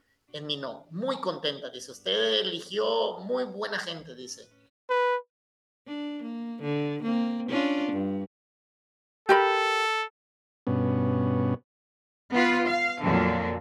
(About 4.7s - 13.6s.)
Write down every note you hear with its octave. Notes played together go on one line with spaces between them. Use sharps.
B4
D4
A#3
D3
A#3 C4
C#4 D4 F4
G2
G4 A4 A#4 B5
G2 B2 B3 C#4
B3 F4 B4
F5
F2 A#2 D3 F#3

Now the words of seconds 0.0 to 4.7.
en Minó, muy contenta, dice, usted eligió muy buena gente, dice.